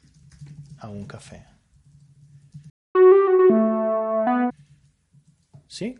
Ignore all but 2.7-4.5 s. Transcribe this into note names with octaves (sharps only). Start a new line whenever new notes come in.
F#4
G4
F#4
F#4
A3
B3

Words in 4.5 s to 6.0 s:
¿Sí?